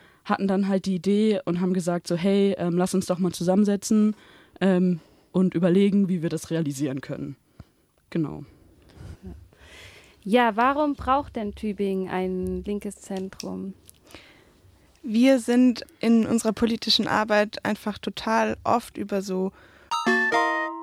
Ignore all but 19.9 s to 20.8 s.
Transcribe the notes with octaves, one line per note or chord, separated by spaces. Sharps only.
A#5 D#6 E6
A#3 F#4 A5
E4 A#4 D#5 F5 A#5 C6